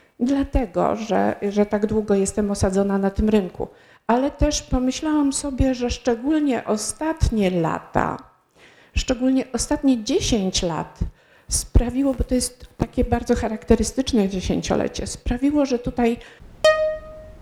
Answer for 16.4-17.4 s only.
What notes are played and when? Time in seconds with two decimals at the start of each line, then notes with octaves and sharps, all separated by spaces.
16.64 D#5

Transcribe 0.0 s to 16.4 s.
dlatego, że, że tak długo jestem osadzona na tym rynku. Ale też pomyślałam sobie, że szczególnie ostatnie lata, szczególnie ostatnie 10 lat sprawiło, bo to jest takie bardzo charakterystyczne dziesięciolecie, sprawiło, że tutaj